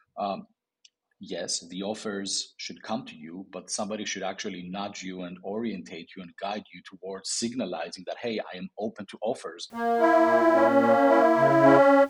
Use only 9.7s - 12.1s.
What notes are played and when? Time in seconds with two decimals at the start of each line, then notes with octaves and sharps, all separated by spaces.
9.73 A#3
10.00 E4
10.27 A#2
10.55 C#4
10.82 A#3
11.10 E4
11.38 C#3
11.64 C#4